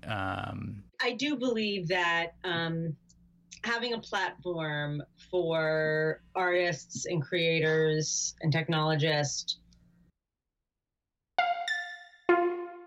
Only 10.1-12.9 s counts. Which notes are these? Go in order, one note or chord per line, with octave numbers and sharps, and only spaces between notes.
F5
A6
F4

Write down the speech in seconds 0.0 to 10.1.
Um, I do believe that um, having a platform for artists and creators and technologists